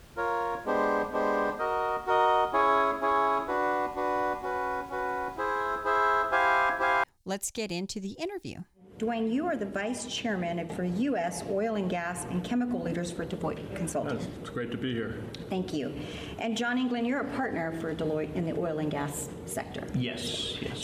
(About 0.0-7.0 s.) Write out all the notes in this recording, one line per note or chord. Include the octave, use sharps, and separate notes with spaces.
F4 A#4 C#5
G#3 B3 D4 G4 C5
G#3 B3 D4 G4 C5
F#4 A#4 D#5
F#4 A#4 D#5
C#4 E4 G#4 C#5
C#4 E4 G#4 C#5
D4 F#4 B4
D4 F#4 B4
C#4 F#4 B4
C#4 F#4 B4
E4 G#4 C5 E5
E4 G#4 C5 E5
E4 G4 C5 F5 G#5
E4 G4 C5 F5 G#5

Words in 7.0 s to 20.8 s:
Let's get into the interview. Dwayne, you are the vice chairman for U.S. oil and gas and chemical leaders for Deloitte Consulting. Yes, it's great to be here. Thank you. And John England, you're a partner for Deloitte in the oil and gas sector. Yes, yes.